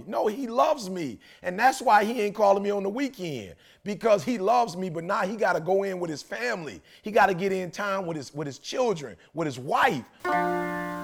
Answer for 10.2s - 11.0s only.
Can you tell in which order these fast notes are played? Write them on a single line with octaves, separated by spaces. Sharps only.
F4 D4 F3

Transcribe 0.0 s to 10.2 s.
No, he loves me. And that's why he ain't calling me on the weekend. Because he loves me, but now he gotta go in with his family. He gotta get in time with his with his children, with his wife.